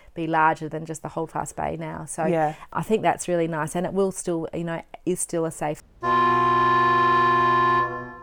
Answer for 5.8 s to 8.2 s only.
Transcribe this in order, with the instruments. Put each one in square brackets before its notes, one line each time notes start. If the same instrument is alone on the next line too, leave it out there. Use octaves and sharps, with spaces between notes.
[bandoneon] B2 F4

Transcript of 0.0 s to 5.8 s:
be larger than just the holdfast bay now so yeah. i think that's really nice and it will still you know is still a safe